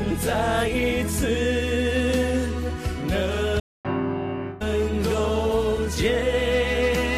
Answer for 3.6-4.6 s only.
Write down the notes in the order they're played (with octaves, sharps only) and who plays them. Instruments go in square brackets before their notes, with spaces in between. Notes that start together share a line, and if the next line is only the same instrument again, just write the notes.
[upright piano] G#1 G2 C3 F3 G3